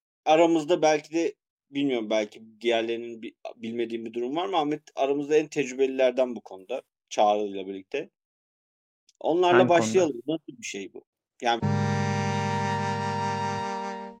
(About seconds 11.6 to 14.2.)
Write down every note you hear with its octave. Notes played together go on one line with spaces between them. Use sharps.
G#2 D3 G3 G#3 A#3 A#5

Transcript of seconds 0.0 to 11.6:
aramızda belki de bilmiyorum belki diğerlerinin bi- bilmediği bir durum var mı? Ahmet aramızda en tecrübelilerden bu konuda. Çağrı'yla birlikte. Onlarla Hangi konuda? başlayalım. Nasıl bir şey bu? Yani